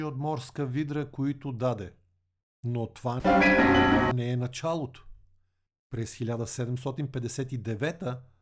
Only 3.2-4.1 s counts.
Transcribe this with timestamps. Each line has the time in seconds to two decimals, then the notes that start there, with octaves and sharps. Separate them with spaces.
3.24 G3 C#4 D4 C5 F5
3.40 G#6 B6 D7 D#7
3.58 B1 F#2 F#3 A#6
3.74 B1 F#7
3.92 B1